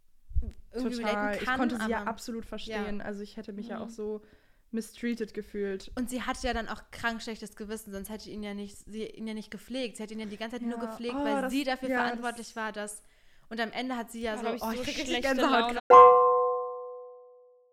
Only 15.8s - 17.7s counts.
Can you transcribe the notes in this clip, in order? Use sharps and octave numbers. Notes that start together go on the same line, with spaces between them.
B4 F#5 A#5 C6 D6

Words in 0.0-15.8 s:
irgendwie Total. relaten kann. ich konnte sie ja absolut verstehen. Also ich hätte mich ja Mhm. auch so mistreated gefühlt. Und sie hatte ja dann auch krank schlechtes Gewissen, sonst hätte ihn ja nicht, sie ihn ja nicht gepflegt. Sie hat ihn ja die ganze Zeit nur Ja. gepflegt, Oh, weil das- sie dafür ja, verantwortlich das- war, dass. Und am Ende hat sie ja Da so, ich oh, so ich schlechte Gänsehaut Laune